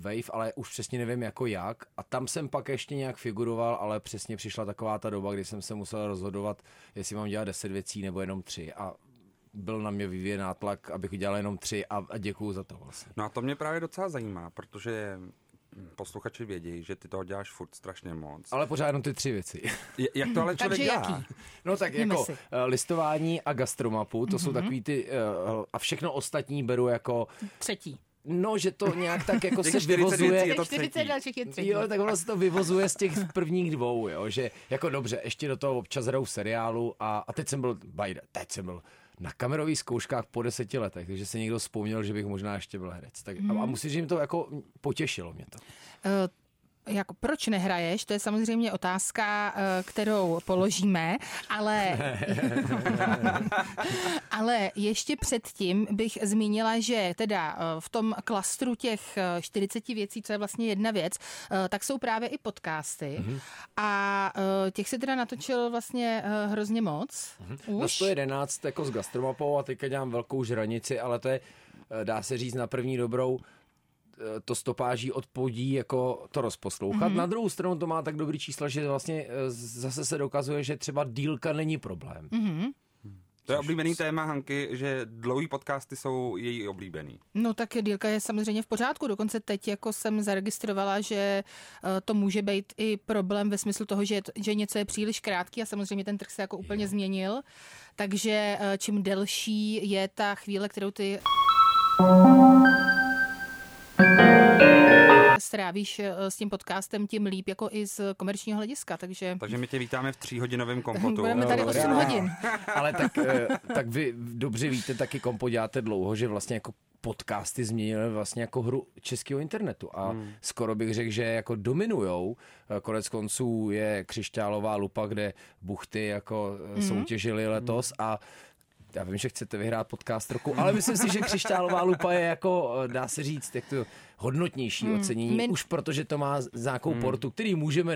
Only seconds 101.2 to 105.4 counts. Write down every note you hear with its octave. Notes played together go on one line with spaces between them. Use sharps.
C#6
E6
F#3
C4
G6
F#3 G6 G#6 D7
F3 G#3 A#3 A#4 F5 F#5
D3 D4 F4 C#5 A#5 F#6 D#7 E7
C3 A#4 A6
G#4 D5 A#5 D#6 E7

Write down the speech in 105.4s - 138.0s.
strávíš eh, s tím podcastem, tím líp jako i z komerčního hlediska, takže Takže my tě vítáme v tříhodinovém kompotu. budeme tady 8 dobrá. hodin. Ale tak, tak vy dobře víte, taky kompo děláte dlouho, že vlastně jako podcasty změnily vlastně jako hru českého internetu a hmm. skoro bych řekl, že jako dominujou. Eh, Konec konců je křišťálová lupa, kde buchty jako hmm. soutěžili letos a já vím, že chcete vyhrát podcast roku, ale myslím si, že křišťálová lupa je jako, eh, dá se říct, jak to hodnotnější hmm. ocenění, My- už protože to má nějakou hmm. portu, který můžeme,